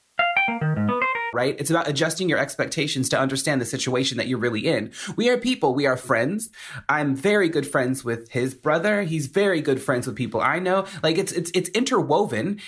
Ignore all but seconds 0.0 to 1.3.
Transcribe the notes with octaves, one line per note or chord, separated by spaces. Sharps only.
F5
G5
A#3
D#3
G#2
B3
C5
A#4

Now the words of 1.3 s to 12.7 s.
right? It's about adjusting your expectations to understand the situation that you're really in. We are people. We are friends. I'm very good friends with his brother. He's very good friends with people I know. Like it's, it's, it's interwoven